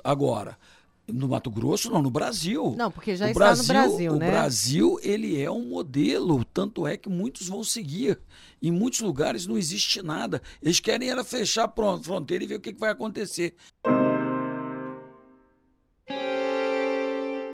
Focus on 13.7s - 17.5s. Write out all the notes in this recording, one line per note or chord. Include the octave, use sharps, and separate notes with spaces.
C3 D#3 G#3 A#3 C5
C#4 G4 A4 C5